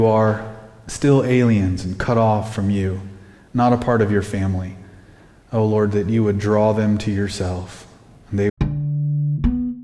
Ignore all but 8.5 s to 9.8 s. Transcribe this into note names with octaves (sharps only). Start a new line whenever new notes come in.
D3
B3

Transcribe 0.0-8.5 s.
are still aliens and cut off from you, not a part of your family, oh Lord, that you would draw them to yourself. They